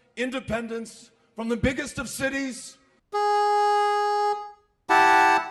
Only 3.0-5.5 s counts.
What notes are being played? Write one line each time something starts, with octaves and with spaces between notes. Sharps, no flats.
G#4
E4 G4 F#5 A5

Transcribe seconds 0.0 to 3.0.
independents, from the biggest of cities,